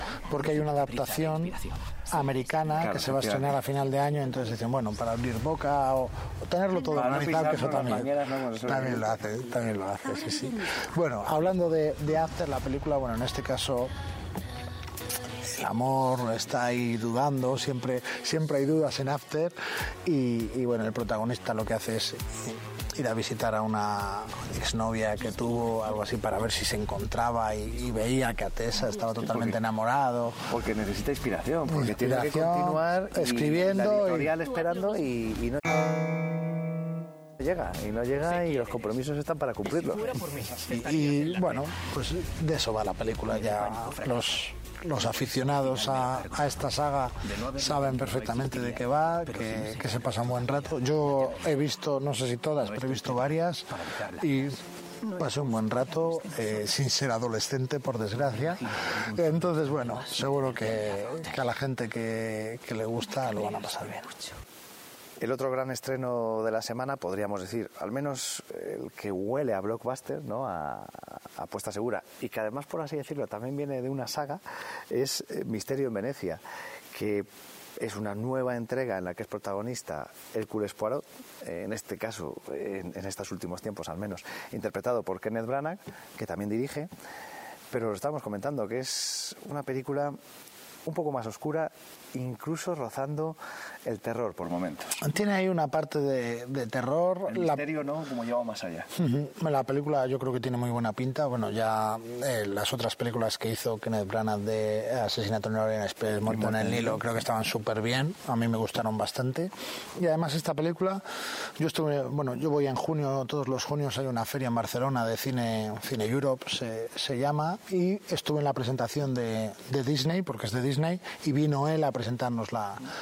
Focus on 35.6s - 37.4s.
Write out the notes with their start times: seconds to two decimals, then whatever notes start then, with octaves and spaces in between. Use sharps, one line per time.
35.65 D#3 E3 B3 C#4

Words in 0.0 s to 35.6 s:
porque hay una adaptación americana claro, que se va a estrenar a final de año, entonces dicen, bueno, para abrir boca o, o tenerlo todo no organizado, que eso también, no, también lo hace, también lo hace, sí, sí. Bueno, hablando de, de After, la película, bueno, en este caso el amor está ahí dudando, siempre, siempre hay dudas en After y, y, bueno, el protagonista lo que hace es ir a visitar a una exnovia que tuvo, algo así, para ver si se encontraba y, y veía que Atesa estaba totalmente enamorado. Porque necesita inspiración, porque tiene que continuar y escribiendo la y- esperando y, y no